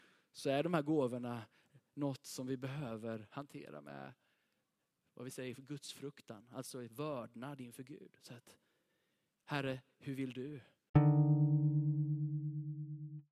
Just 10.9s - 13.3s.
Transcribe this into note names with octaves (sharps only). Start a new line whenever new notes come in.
D3 D#3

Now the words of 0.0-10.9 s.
så är de här gåvorna något som vi behöver hantera med vad vi säger för Guds fruktan, alltså vördnad inför Gud. Så att, Herre, hur vill du